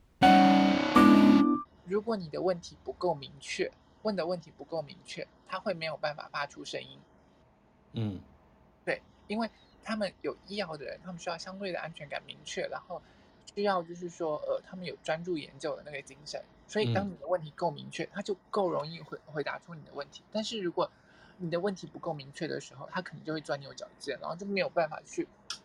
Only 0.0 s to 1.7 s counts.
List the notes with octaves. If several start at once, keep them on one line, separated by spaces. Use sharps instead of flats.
G3 C#4 D#4 F#5
G#3 B3 D4 E4 D6